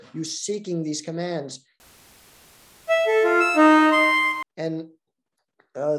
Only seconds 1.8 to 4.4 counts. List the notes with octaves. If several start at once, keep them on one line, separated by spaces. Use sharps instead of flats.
E5
A4
F4
E6
D#4
C6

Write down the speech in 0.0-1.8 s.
you seeking these commands,